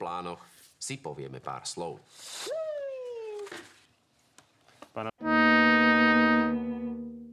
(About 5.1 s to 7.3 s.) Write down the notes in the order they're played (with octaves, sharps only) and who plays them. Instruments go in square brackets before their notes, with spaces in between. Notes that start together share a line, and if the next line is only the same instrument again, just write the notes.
[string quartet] D#2 B3 [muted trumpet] D#4